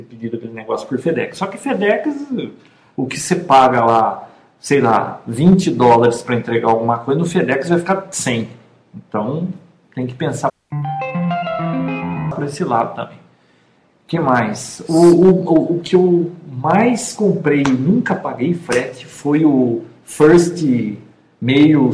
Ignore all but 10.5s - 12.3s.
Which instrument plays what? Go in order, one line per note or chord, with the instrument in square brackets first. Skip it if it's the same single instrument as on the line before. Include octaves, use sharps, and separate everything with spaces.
[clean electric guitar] D3
G5
C5
F3
F5
E5
E3
C4
G#4
F2
D#2